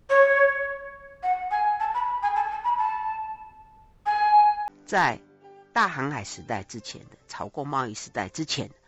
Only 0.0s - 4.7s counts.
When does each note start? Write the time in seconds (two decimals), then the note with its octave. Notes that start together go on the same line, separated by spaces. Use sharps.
0.10 C#5
1.23 F#5
1.51 G#5
1.80 A5
1.94 B5
2.23 G#5
2.36 A5
2.51 A5
2.64 B5
2.78 A5
4.06 G#5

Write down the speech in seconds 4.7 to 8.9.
在大航海时代之前的朝贡贸易时代之前，